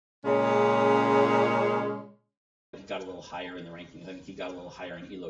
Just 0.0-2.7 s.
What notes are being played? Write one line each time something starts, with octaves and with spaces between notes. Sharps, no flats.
A#2 C#3 G#3 C#4 C#5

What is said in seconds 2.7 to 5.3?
he got a little higher in the rankings. I think he got a little higher in Elo